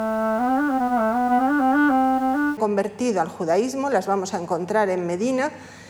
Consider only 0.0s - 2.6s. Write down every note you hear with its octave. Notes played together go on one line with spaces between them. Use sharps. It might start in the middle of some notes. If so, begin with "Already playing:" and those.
Already playing: A3
B3
C4
D4
C4
B3
B3
A3
B3
B3
C4
D4
C4
D4
C4
C4
D4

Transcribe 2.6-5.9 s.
convertido al judaísmo, las vamos a encontrar en Medina,